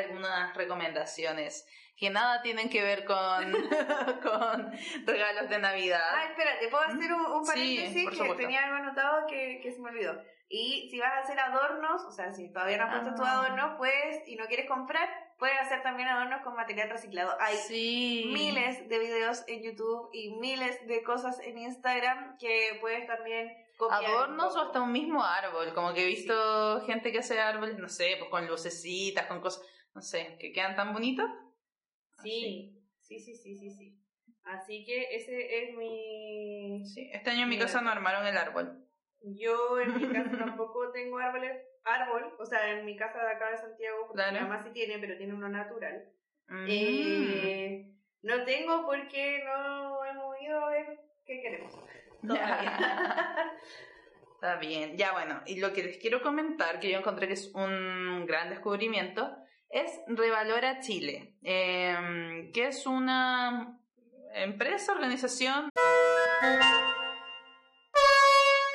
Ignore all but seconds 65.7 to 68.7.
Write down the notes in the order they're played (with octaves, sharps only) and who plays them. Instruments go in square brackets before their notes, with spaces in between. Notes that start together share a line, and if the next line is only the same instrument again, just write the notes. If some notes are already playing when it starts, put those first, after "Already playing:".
[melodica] B4 E5
[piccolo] G#6
[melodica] C4 F5 [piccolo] A#6
[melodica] A#4 C6 [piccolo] F7
[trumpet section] C#5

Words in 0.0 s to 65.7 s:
algunas recomendaciones que nada tienen que ver con, con regalos de Navidad. Ah, espera, ¿te puedo hacer un, un paréntesis que tenía algo anotado que, que se me olvidó? Y si vas a hacer adornos, o sea, si todavía no has puesto Ah. tu adorno, pues, y no quieres comprar, puedes hacer también adornos con material reciclado. Hay sí. miles de videos en YouTube y miles de cosas en Instagram que puedes también copiar. Adornos o hasta un mismo árbol, como que he visto gente que hace árboles, no sé, pues con lucecitas, con cosas, no sé, que quedan tan bonitos. Sí, sí, sí, sí, sí, sí. Así que ese es mi... Sí, este año en mi casa no armaron el árbol. Yo en mi casa tampoco tengo árboles, árbol, o sea, en mi casa de acá de Santiago, porque Claro. mi mamá sí tiene, pero tiene uno natural. Mm. Eh, no tengo porque no hemos ido a ver qué queremos. Todavía. Está bien, ya bueno, y lo que les quiero comentar, que yo encontré que es un gran descubrimiento, es Revalora Chile, eh, que es una empresa, organización,